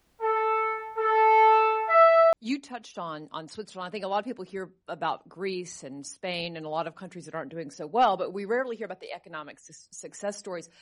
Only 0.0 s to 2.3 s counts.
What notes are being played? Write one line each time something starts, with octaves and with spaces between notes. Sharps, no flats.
A4
A4
E5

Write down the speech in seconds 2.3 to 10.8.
You touched on, on Switzerland. I think a lot of people hear about Greece and Spain and a lot of countries that aren't doing so well, but we rarely hear about the economic su- success stories.